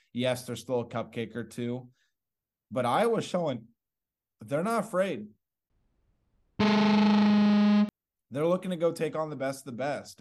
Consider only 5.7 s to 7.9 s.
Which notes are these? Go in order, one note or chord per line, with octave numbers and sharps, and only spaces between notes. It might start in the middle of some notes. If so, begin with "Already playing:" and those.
G#3 A4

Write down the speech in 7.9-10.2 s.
They're looking to go take on the best of the best.